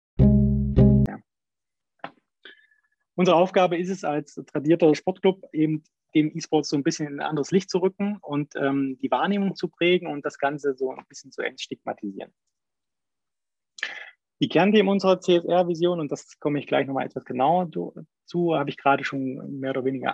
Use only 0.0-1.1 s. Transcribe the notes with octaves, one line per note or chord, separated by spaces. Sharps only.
C2 C3 E3 G#3
C2 C3 E3 G#3